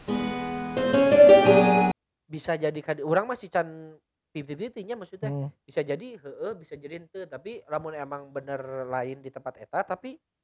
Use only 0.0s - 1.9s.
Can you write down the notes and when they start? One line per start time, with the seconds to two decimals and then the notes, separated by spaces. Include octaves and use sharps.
0.08 B2 G#3 B3 B4
0.13 E2
0.77 C4 C5
0.93 C#4 C#5
1.12 D4 D5
1.29 G4 G5
1.45 A#2 F#3 B3 D4 G#4 G#5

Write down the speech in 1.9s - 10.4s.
bisa jadi ka urang masih can pipit-pipitnya maksudnya Hmm. bisa jadi heeh bisa jadi ente tapi lamun emang bener lain di tempat eta tapi